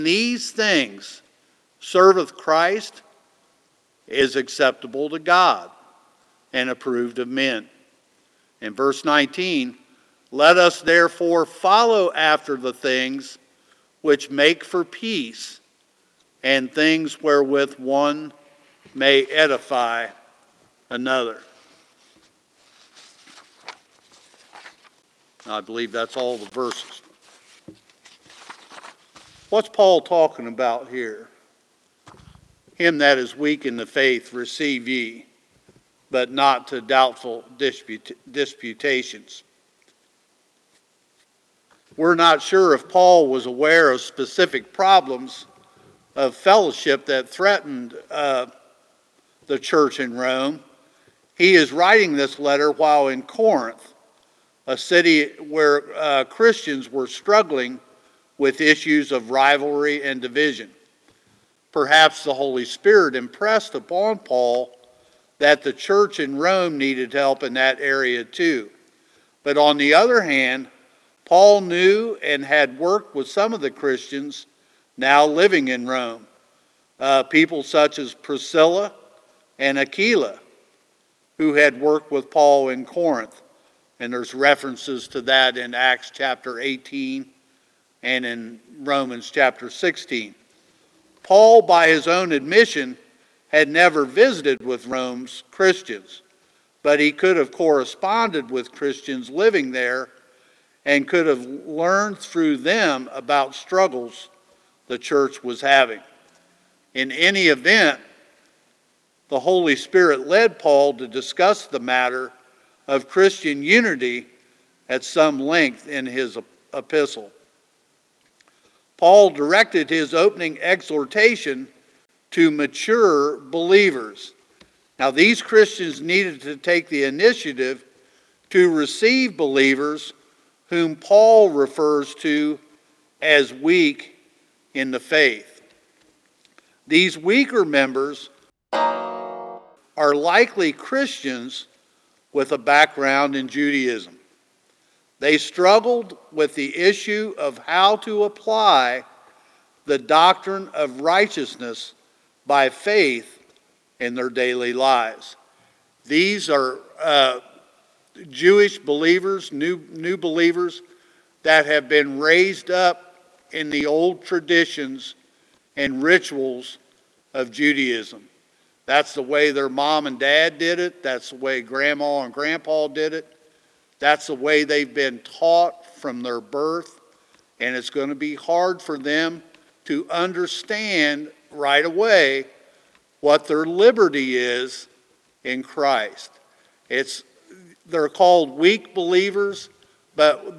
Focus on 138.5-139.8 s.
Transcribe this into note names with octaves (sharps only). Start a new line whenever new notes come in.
E3 F#3 A#3 D#4